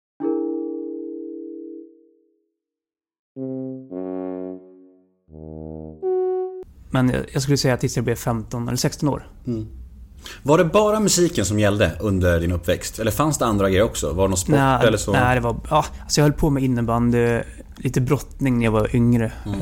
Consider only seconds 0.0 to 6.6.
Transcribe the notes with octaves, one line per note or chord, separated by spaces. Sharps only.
D4 E4 G#4 A#4
C3
F#2
D#2
F#4